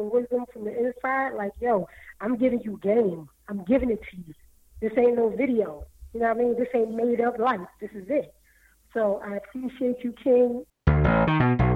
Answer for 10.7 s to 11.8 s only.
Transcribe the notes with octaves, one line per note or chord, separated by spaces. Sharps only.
D2
A1
D#3
B2
B1